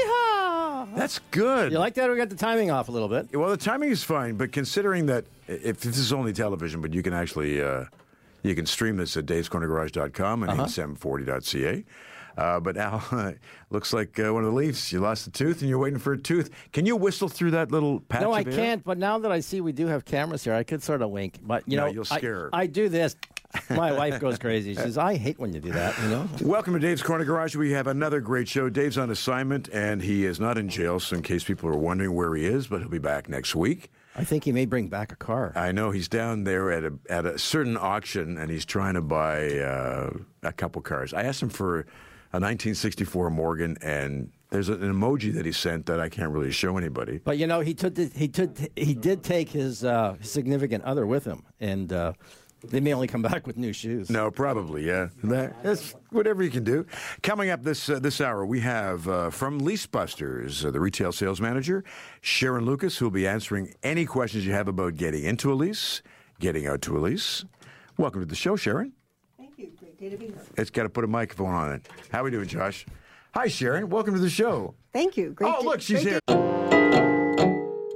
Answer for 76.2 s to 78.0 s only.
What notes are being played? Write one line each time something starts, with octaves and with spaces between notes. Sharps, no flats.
G2 B2 D#3 F3 F4
D4 E4 G#4 A#4 B6
B2 D3 A3
A2 D#3 F#3